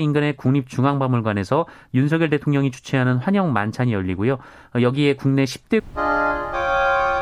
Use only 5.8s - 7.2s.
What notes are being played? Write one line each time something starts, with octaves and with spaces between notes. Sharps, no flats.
D4 F4 G#4 D#5
F4 C#5 G5 D6 D#6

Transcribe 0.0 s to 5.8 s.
인근의 국립중앙박물관에서 윤석열 대통령이 주최하는 환영 만찬이 열리고요. 어, 여기에 국내 10대